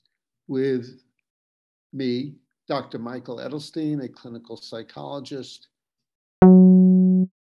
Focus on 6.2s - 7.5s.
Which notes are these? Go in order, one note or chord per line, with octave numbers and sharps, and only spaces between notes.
F#3